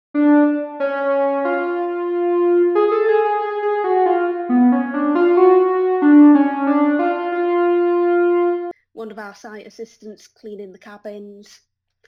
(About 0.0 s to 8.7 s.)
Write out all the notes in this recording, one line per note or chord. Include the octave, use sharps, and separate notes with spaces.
D4
C#4
F4
G#4
A4
G#4
G#4
G#4
G#4
F#4
F4
B3
C#4
D4
F4
F#4
D4
C#4
D4
F4
F4